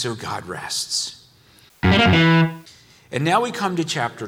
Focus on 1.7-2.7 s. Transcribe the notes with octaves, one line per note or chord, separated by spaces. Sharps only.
F#2
G3
A#3
F#2
E3